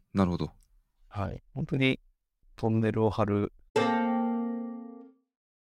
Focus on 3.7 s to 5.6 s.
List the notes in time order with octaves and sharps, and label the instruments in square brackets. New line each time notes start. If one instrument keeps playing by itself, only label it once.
[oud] A#3 C4 A4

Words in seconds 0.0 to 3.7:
なるほど。はい。本当にトンネルを張る